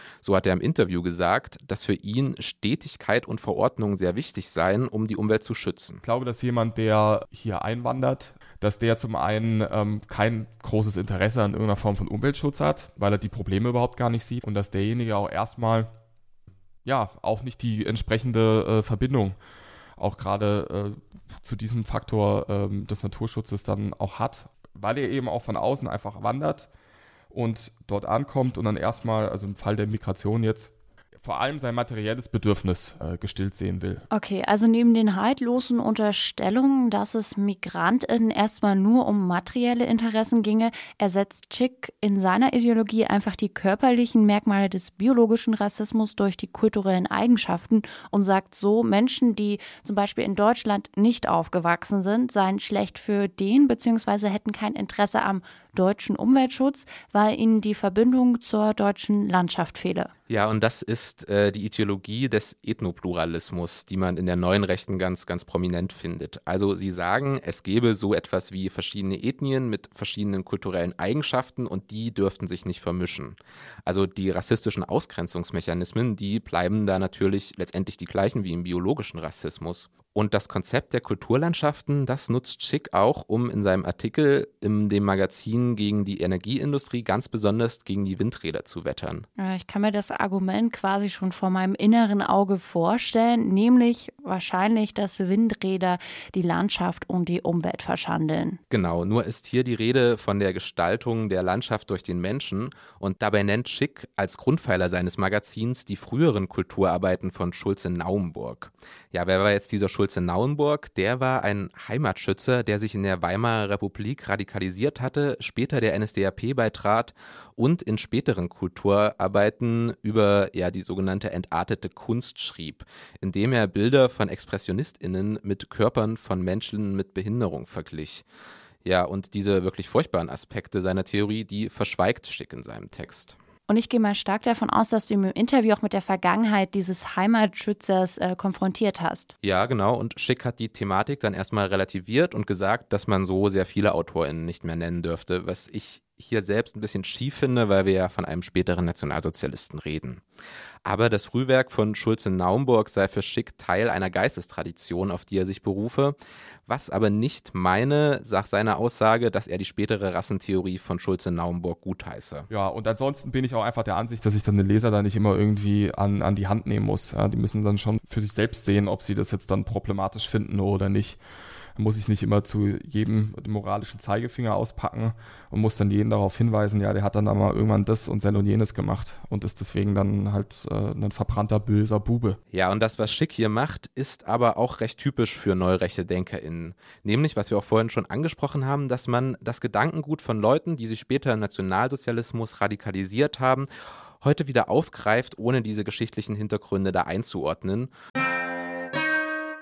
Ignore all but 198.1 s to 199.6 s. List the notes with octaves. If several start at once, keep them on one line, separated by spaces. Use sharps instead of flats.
F2 C4
D#4 C#5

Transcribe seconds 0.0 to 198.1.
So hat er im Interview gesagt, dass für ihn Stetigkeit und Verordnung sehr wichtig seien, um die Umwelt zu schützen. Ich glaube, dass jemand, der hier einwandert, dass der zum einen ähm, kein großes Interesse an irgendeiner Form von Umweltschutz hat, weil er die Probleme überhaupt gar nicht sieht und dass derjenige auch erstmal ja auch nicht die entsprechende äh, Verbindung auch gerade äh, zu diesem Faktor äh, des Naturschutzes dann auch hat, weil er eben auch von außen einfach wandert und dort ankommt und dann erstmal, also im Fall der Migration jetzt, vor allem sein materielles Bedürfnis äh, gestillt sehen will. Okay, also neben den haltlosen Unterstellungen, dass es MigrantInnen erstmal nur um materielle Interessen ginge, ersetzt Chick in seiner Ideologie einfach die körperlichen Merkmale des biologischen Rassismus durch die kulturellen Eigenschaften und sagt so, Menschen, die zum Beispiel in Deutschland nicht aufgewachsen sind, seien schlecht für den bzw. hätten kein Interesse am deutschen Umweltschutz, weil ihnen die Verbindung zur deutschen Landschaft fehle. Ja, und das ist äh, die Ideologie des Ethnopluralismus, die man in der neuen Rechten ganz, ganz prominent findet. Also sie sagen, es gäbe so etwas wie verschiedene Ethnien mit verschiedenen kulturellen Eigenschaften und die dürften sich nicht vermischen. Also die rassistischen Ausgrenzungsmechanismen, die bleiben da natürlich letztendlich die gleichen wie im biologischen Rassismus. Und das Konzept der Kulturlandschaften, das nutzt Schick auch, um in seinem Artikel in dem Magazin gegen die Energieindustrie ganz besonders gegen die Windräder zu wettern. Ich kann mir das Argument quasi schon vor meinem inneren Auge vorstellen, nämlich wahrscheinlich, dass Windräder die Landschaft und die Umwelt verschandeln. Genau, nur ist hier die Rede von der Gestaltung der Landschaft durch den Menschen und dabei nennt Schick als Grundpfeiler seines Magazins die früheren Kulturarbeiten von Schulze-Naumburg. Ja, wer war jetzt dieser Schulze-Nauenburg? Der war ein Heimatschützer, der sich in der Weimarer Republik radikalisiert hatte, später der NSDAP beitrat und in späteren Kulturarbeiten über ja die sogenannte entartete Kunst schrieb, indem er Bilder von ExpressionistInnen mit Körpern von Menschen mit Behinderung verglich. Ja, und diese wirklich furchtbaren Aspekte seiner Theorie, die verschweigt Schick in seinem Text. Und ich gehe mal stark davon aus, dass du im Interview auch mit der Vergangenheit dieses Heimatschützers äh, konfrontiert hast. Ja, genau. Und Schick hat die Thematik dann erstmal relativiert und gesagt, dass man so sehr viele AutorInnen nicht mehr nennen dürfte, was ich hier selbst ein bisschen schief finde, weil wir ja von einem späteren Nationalsozialisten reden. Aber das Frühwerk von Schulze-Naumburg sei für Schick Teil einer Geistestradition, auf die er sich berufe, was aber nicht meine, sagt seine Aussage, dass er die spätere Rassentheorie von Schulze-Naumburg gutheiße. Ja, und ansonsten bin ich auch einfach der Ansicht, dass ich dann den Leser da nicht immer irgendwie an, an die Hand nehmen muss. Ja, die müssen dann schon für sich selbst sehen, ob sie das jetzt dann problematisch finden oder nicht muss ich nicht immer zu jedem moralischen Zeigefinger auspacken und muss dann jeden darauf hinweisen, ja, der hat dann aber irgendwann das und sein und jenes gemacht und ist deswegen dann halt äh, ein verbrannter, böser Bube. Ja, und das, was Schick hier macht, ist aber auch recht typisch für neurechte DenkerInnen. Nämlich, was wir auch vorhin schon angesprochen haben, dass man das Gedankengut von Leuten, die sich später im Nationalsozialismus radikalisiert haben, heute wieder aufgreift, ohne diese geschichtlichen Hintergründe da einzuordnen